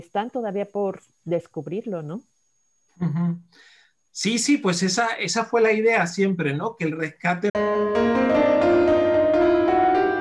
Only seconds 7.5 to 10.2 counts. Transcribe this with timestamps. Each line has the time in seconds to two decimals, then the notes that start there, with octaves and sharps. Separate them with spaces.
7.55 G#3
7.75 G#3
7.95 A#3
8.15 C4
8.30 D#4
8.35 D4
8.61 F4
8.88 D#4
9.14 D#4
9.34 F4
9.41 E4
9.68 F#4
9.95 G4